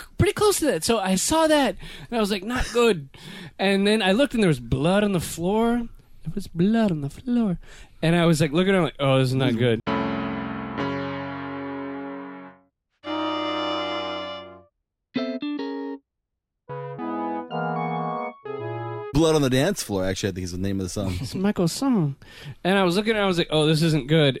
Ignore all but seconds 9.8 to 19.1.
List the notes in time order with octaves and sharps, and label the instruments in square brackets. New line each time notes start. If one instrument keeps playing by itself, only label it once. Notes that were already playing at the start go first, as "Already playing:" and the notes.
[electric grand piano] C2 F2 A3 C#4 B5
F#2 C#3 C#4 B5
[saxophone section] F#2 F4 [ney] D#4 [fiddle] D5
[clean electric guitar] B3 C4 A4 C5 E5
D4
C#4 G#4 A#4
[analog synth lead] C#3 [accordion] B4
[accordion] G#2 G#4 [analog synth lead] B3 [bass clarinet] E4
[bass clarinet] E3 [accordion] G#3 A#3 B3 [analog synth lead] F6
[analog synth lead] C#6
[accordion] C3 [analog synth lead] G#4 [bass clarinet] A4
[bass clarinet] A#2 [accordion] E4